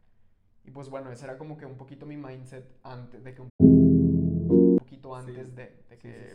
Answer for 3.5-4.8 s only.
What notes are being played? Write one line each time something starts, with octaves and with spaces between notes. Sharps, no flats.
F2 C3 E3 G#3
F#3 A#3 C#4 F4 A#4